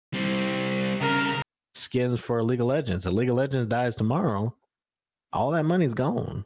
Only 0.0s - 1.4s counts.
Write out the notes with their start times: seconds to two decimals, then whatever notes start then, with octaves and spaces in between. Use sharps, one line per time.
0.14 G3 C4
1.01 C#3 A#4